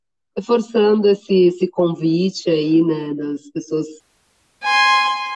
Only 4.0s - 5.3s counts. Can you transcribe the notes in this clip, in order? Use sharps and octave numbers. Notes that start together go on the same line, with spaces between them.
G#5 C6